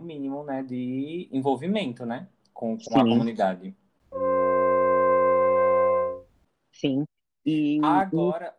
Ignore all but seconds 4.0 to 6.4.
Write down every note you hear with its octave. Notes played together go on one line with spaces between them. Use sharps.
F#2 C5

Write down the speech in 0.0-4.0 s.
mínimo, né, de envolvimento, né, com, com a comunidade.